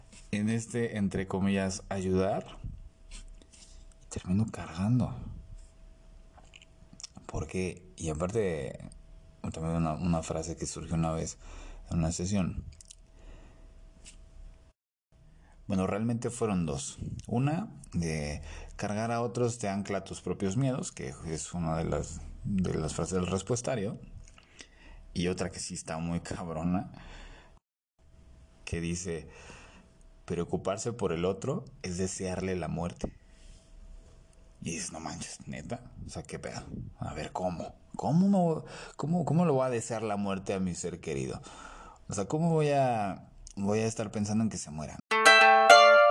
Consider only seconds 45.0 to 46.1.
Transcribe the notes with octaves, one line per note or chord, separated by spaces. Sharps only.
A3
E5 G5
A3
A3 D5 F5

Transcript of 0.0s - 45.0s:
en este, entre comillas, ayudar? Y termino cargando. Porque, y aparte, también una, frase que surgió una vez en una sesión. Bueno, realmente fueron dos. Una, de cargar a otros te ancla a tus propios miedos, que es una de las, de las frases del respuestario. Y otra que sí está muy cabrona, que dice, preocuparse por el otro es desearle la muerte. Y dices, no manches, neta, o sea, qué pedo. A ver, ¿cómo? ¿Cómo, no, cómo, cómo lo voy a desear la muerte a mi ser querido? O sea, ¿cómo voy a, voy a estar pensando en que se muera?